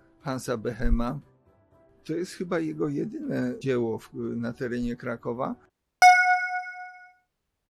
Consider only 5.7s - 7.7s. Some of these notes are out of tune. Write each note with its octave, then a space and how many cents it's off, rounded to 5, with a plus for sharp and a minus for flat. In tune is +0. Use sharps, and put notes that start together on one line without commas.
F#5 -25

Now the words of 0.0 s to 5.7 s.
Hansa Behema. To jest chyba jego jedyne dzieło na terenie Krakowa,